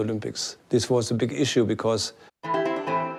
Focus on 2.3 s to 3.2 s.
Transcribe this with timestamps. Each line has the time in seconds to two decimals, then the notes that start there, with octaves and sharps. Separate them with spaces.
2.43 A2 E3 A3
2.54 E4 G4
2.65 C4 E4
2.76 D4
2.86 A2 E3 A3 C4